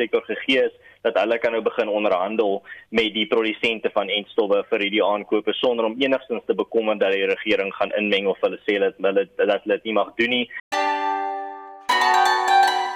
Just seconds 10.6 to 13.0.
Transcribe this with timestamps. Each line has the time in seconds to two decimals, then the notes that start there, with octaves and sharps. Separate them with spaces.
10.72 D4 G4 A5
11.89 B3 D4 F#4 B5
12.01 A5
12.14 G5
12.25 A5
12.48 G5
12.63 A5
12.67 B5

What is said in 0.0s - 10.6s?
sektor gegee is dat hulle kan nou begin onderhandel met die produsente van enstowwe vir hierdie aankope sonder om enigstens te bekommer dat die regering gaan inmeng of hulle sê dat hulle dat hulle dit nie mag doen nie